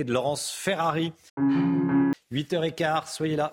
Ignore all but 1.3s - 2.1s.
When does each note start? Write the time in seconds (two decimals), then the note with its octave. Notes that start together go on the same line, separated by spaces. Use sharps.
1.37 C#3
1.55 F3
1.72 F3
1.89 C#3